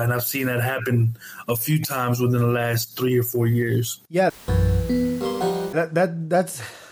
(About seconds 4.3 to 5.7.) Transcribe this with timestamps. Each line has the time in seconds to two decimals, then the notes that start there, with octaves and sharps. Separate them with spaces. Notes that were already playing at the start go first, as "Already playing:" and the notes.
4.48 A#1 F#2 E3
4.89 B3
5.21 G2 A#3 C6
5.41 F3 G3 D#4 F#5